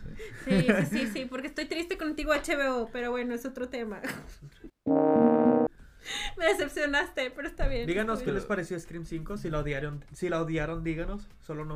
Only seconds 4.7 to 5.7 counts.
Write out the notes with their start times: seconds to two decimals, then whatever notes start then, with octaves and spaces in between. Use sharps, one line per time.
4.87 D#3 C#4
5.16 A#3
5.22 B3
5.45 B3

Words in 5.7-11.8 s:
Me decepcionaste, pero está bien. Díganos qué les pareció Scream 5, si la odiaron, si la odiaron, díganos, solo no